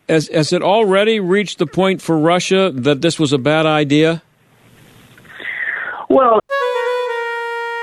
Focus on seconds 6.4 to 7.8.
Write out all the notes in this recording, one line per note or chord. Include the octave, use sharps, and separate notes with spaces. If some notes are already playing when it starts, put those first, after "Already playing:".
C#5
B4
A#4
B4
A#4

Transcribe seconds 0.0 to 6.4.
has has it already reached the point for Russia that this was a bad idea? Well,